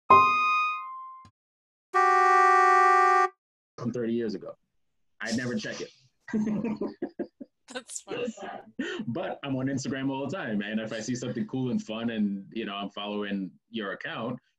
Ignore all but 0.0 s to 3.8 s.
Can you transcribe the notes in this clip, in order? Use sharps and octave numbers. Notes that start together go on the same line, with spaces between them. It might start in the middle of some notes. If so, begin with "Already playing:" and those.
C6 D#6
F#4 G4